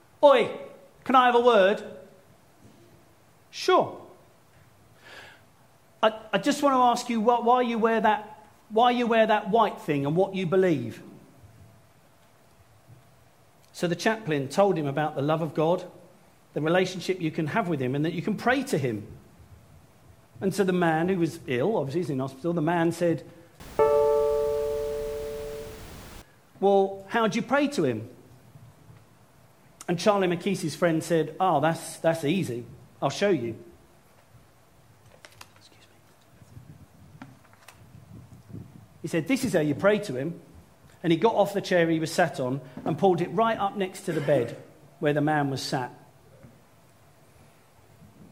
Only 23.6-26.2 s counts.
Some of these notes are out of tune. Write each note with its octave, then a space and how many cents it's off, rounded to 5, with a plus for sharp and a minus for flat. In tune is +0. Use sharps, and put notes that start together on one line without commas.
A4 +0 D5 -20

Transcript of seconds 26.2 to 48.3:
Well, how do you pray to him? And Charlie Mackesy's friend said, Oh, that's, that's easy. I'll show you. Excuse me. He said, This is how you pray to him. And he got off the chair he was sat on and pulled it right up next to the bed where the man was sat.